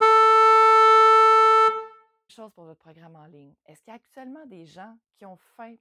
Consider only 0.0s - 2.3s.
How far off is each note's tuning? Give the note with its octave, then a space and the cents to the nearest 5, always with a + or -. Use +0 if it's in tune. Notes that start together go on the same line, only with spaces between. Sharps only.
A4 +10